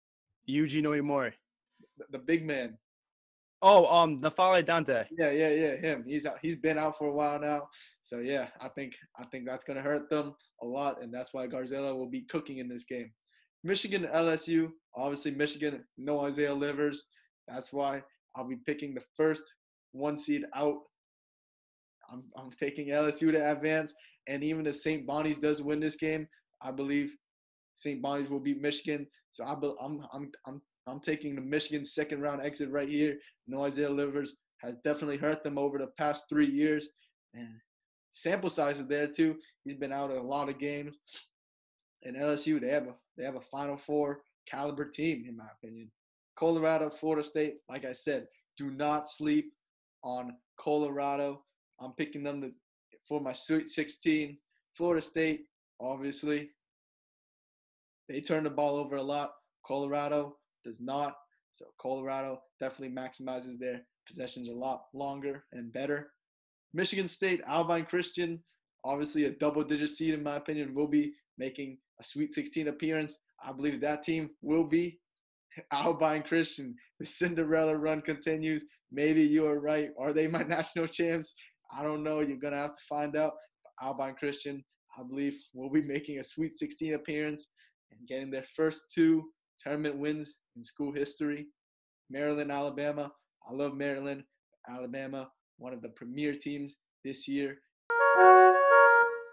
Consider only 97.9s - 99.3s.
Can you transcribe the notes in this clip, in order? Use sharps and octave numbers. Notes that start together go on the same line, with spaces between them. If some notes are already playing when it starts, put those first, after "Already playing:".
Already playing: A#4
C#5
F#4 C#5
C#5
C#5
A#4